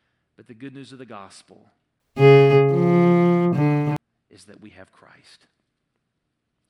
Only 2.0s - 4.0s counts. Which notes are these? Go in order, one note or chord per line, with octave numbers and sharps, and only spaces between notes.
C#3 G#4
F3
D3